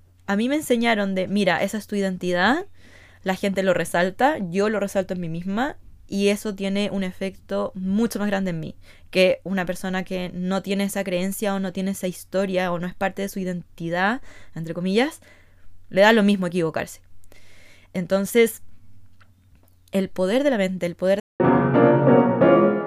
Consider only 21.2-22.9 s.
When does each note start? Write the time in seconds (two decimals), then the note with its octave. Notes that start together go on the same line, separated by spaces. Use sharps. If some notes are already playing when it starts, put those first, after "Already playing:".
21.40 E2 C#3 F#3
21.74 C#3 F3 A#3 D4
22.07 B2 F#3 A#3 C#4
22.41 E3 G#3 C#4 F4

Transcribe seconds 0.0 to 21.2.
a mí me enseñaron de, mira, esa es tu identidad, la gente lo resalta, yo lo resalto en mí misma y eso tiene un efecto mucho más grande en mí que una persona que no tiene esa creencia o no tiene esa historia o no es parte de su identidad, entre comillas, le da lo mismo equivocarse. Entonces, el poder de la mente, el poder